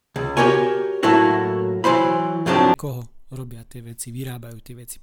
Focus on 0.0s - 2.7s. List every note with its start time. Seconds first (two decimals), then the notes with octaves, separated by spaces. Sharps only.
0.16 C#2
0.37 F#4 G4 A#4 C#5 G#5
1.03 A2 F#3 A3 A#3 E4 F#4
1.84 E3 F#3 C5 B5
2.46 F#2 A2 F3 F#3 C4 D4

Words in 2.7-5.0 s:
koho robia tie veci, vyrábajú tie veci,